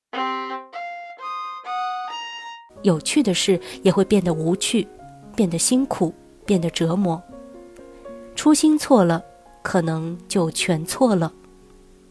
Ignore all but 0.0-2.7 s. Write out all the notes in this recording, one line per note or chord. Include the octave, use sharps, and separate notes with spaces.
C4 G4
F5
C5 D#6
F#5 D#6
A#5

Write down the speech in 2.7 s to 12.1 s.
有趣的事也会变得无趣，变得辛苦，变得折磨。初心错了，可能就全错了。